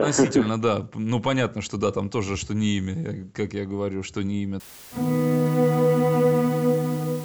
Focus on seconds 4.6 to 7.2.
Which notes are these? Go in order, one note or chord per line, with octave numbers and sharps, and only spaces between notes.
D#3 B3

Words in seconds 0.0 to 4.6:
Относительно, да. Ну, понятно, что да, там тоже, что не имя, как я говорю, что не имя,